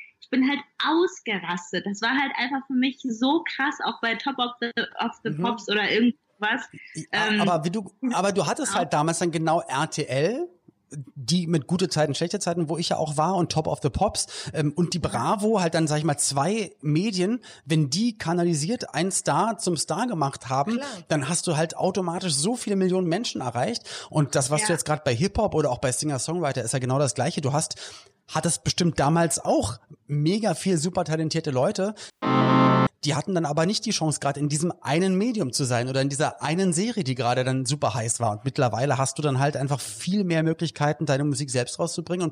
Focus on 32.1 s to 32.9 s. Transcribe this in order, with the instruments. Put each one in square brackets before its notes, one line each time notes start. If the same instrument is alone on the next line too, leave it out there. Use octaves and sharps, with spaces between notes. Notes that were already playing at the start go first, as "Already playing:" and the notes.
[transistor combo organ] C3 F#3 A3 C4 D#4
E4
C4 D#4